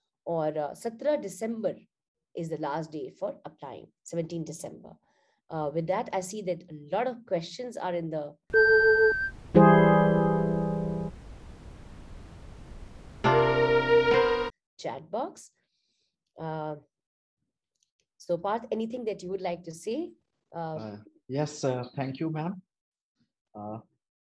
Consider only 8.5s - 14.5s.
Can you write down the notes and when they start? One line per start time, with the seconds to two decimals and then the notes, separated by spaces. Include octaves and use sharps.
8.54 A4 G6
9.55 E3 G3 E4 G#4 C5
13.24 C3 D4 F4 A#4
14.11 B3 C5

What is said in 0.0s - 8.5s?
और सत्रह दिसंबर day for applying 17 december uh, with that i see that a lot of questions are in the